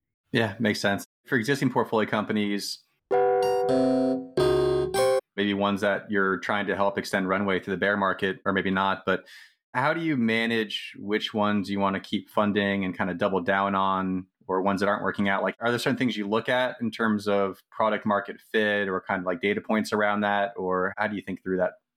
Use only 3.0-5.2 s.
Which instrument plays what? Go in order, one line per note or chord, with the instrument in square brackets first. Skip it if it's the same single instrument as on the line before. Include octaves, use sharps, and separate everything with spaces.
[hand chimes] G4 B4 F#5
[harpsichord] A#5
C3
[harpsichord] C#2 D#4 [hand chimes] F#4
[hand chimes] G4 C5 [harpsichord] G5 C6 C#6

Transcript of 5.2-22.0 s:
maybe ones that you're trying to help extend runway through the bear market, or maybe not, but how do you manage which ones you want to keep funding and kind of double down on or ones that aren't working out like are there certain things you look at in terms of product market fit or kind of like data points around that or how do you think through that